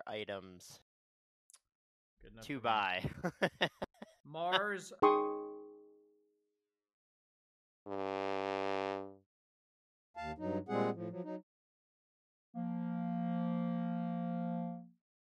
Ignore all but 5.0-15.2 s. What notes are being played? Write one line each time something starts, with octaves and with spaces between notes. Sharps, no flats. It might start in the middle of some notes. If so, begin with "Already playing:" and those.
D#4 G#4 G5 C6 C#6 D#6
G2
D#2 F5 A5
G2 F#3 D#4
A#2 G3 G#3 C4 G#4 F#5
A2 F3
F3 F#3
F#3 D#4
F3 A#3